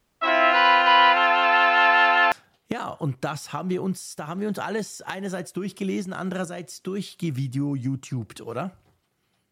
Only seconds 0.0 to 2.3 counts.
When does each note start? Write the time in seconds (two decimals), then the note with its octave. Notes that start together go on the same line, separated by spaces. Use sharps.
0.22 C4 E4 F4 E5
0.52 B4 B5
0.84 B4 B5
1.15 A4 A5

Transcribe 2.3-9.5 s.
Ja, und das haben wir uns, da haben wir uns alles einerseits durchgelesen, andererseits durchgevideo YouTubed, oder?